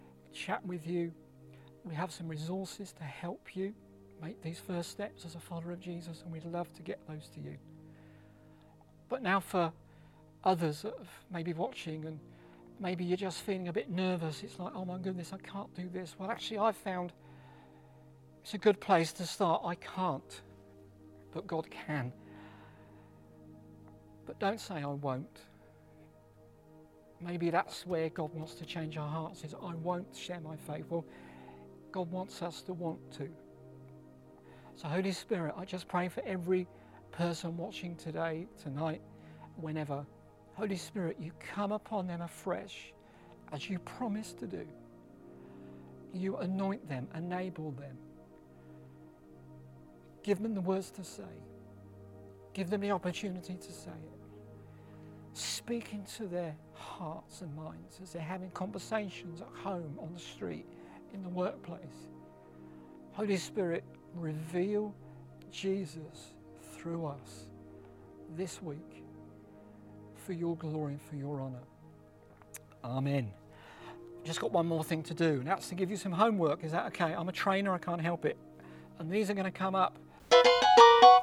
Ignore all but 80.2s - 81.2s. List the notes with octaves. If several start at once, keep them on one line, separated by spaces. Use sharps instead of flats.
F4 B4 E5
B4 F5 C6
F#5 G#5
A#4 B4 A#5 D6
B4 F#5 C#6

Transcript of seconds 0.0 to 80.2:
chat with you. We have some resources to help you make these first steps as a follower of Jesus, and we'd love to get those to you. But now for others that have maybe watching and maybe you're just feeling a bit nervous. It's like, oh my goodness, I can't do this. Well, actually, I've found it's a good place to start. I can't, but God can. But don't say, I won't. Maybe that's where God wants to change our hearts is I won't share my faith. Well, God wants us to want to. So, Holy Spirit, I just pray for every person watching today, tonight, whenever. Holy Spirit, you come upon them afresh as you promised to do. You anoint them, enable them. Give them the words to say. Give them the opportunity to say it. Speak into their hearts and minds as they're having conversations at home, on the street, in the workplace. Holy Spirit, reveal Jesus through us this week for your glory and for your honour. Amen. Just got one more thing to do, and that's to give you some homework. Is that okay? I'm a trainer, I can't help it. And these are going to come up